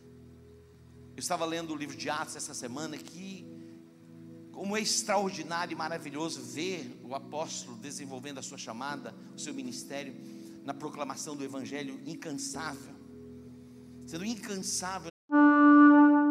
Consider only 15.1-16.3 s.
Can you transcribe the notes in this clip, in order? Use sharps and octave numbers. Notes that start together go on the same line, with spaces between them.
D4